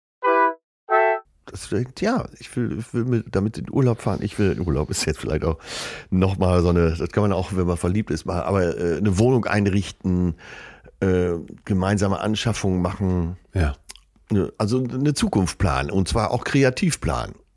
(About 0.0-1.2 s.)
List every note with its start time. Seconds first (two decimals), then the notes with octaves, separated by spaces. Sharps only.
0.23 E4 G4 B4
0.90 F#4 A4 E5 G5